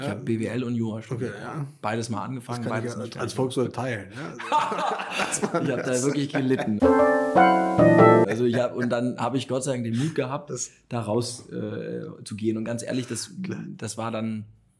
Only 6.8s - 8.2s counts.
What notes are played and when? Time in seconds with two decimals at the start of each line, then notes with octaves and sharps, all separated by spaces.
6.82 C4 C#4 A4 C5
6.99 D5
7.35 F#3 E4 C5 F5 F#5
7.78 A#2 E3 F#3 D4 D#5
7.98 A#2 F3 G3 G4 A4 E5